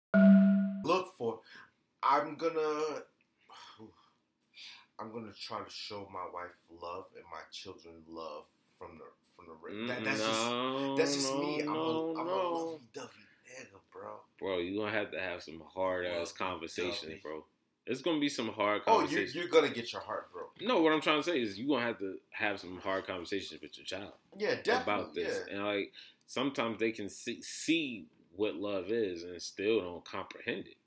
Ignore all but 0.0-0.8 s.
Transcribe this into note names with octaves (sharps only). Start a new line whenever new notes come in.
G3